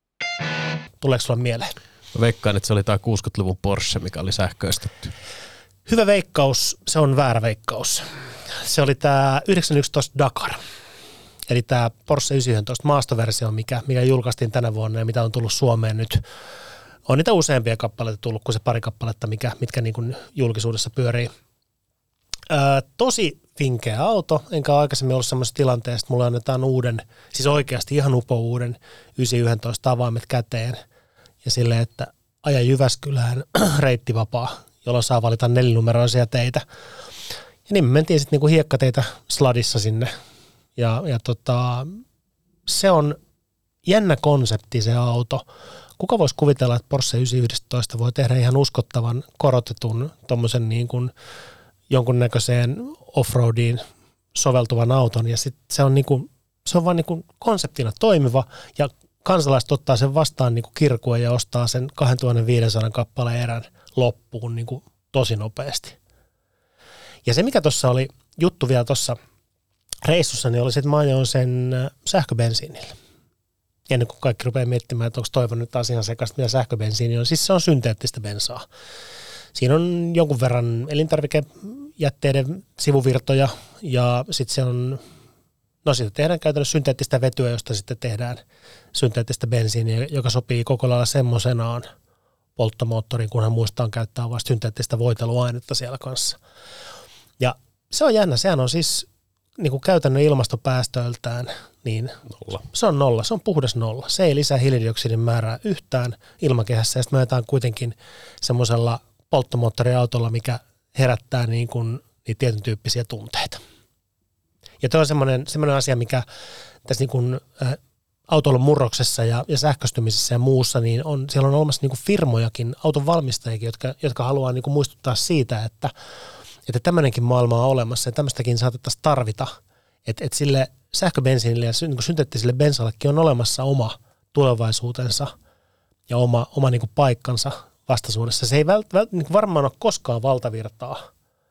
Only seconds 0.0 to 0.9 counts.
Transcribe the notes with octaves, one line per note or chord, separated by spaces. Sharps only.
F5
D#2 B3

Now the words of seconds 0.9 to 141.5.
Tuleeko sulla mieleen? Veikkaan, että se oli tämä 60-luvun Porsche, mikä oli sähköistetty. Hyvä veikkaus, se on väärä veikkaus. Se oli tämä 911 Dakar. Eli tämä Porsche 911 maastoversio, mikä, mikä julkaistiin tänä vuonna ja mitä on tullut Suomeen nyt. On niitä useampia kappaleita tullut kuin se pari kappaletta, mikä, mitkä niin kuin julkisuudessa pyörii. Öö, tosi vinkeä auto, enkä aikaisemmin ollut semmoisessa tilanteessa, että mulla annetaan uuden, siis oikeasti ihan upo uuden 911 avaimet käteen ja sille, että aja Jyväskylään reittivapaa, jolloin saa valita nelinumeroisia teitä. Ja niin me mentiin sitten niinku hiekkateitä sladissa sinne. Ja, ja tota, se on jännä konsepti se auto. Kuka voisi kuvitella, että Porsche 911 voi tehdä ihan uskottavan korotetun tuommoisen niin kuin jonkunnäköiseen offroadiin soveltuvan auton ja sit se on, niinku, se on vaan niinku konseptina toimiva ja kansalaiset ottaa sen vastaan niinku kirkua ja ostaa sen 2500 kappaleen erän loppuun niinku tosi nopeasti. Ja se mikä tuossa oli juttu vielä tuossa reissussa, niin oli se, että mä ajoin sen sähköbensiinillä. Ennen kuin kaikki rupeaa miettimään, että onko toivon nyt taas ihan sekaisin, mitä sähköbensiini on. Siis se on synteettistä bensaa. Siinä on jonkun verran elintarvikejätteiden sivuvirtoja ja sitten se on, no siitä tehdään käytännössä synteettistä vetyä, josta sitten tehdään synteettistä bensiiniä, joka sopii koko lailla semmoisenaan polttomoottoriin, kunhan muistaa käyttää vasta synteettistä voiteluainetta siellä kanssa. Ja se on jännä, sehän on siis niin kuin käytännön ilmastopäästöiltään, niin Nolla. se on nolla, se on puhdas nolla. Se ei lisää hiilidioksidin määrää yhtään ilmakehässä, ja sitten me ajetaan kuitenkin semmoisella polttomoottoriautolla, mikä herättää niin kuin niitä tietyn tyyppisiä tunteita. Ja tuo on semmoinen, semmoinen asia, mikä tässä niin kuin, äh, autoilun murroksessa ja, ja sähköistymisessä ja muussa, niin on, siellä on olemassa niin kuin firmojakin, auton valmistajikin, jotka, jotka haluaa niin kuin muistuttaa siitä, että, että tämmöinenkin maailma on olemassa ja tämmöistäkin saatettaisiin tarvita, että, että sille sähköbensiinille ja niin kuin synteettiselle bensallekin on olemassa oma tulevaisuutensa ja oma, oma niin kuin paikkansa vastaisuudessa. Se ei vält, vält, niin varmaan ole koskaan valtavirtaa.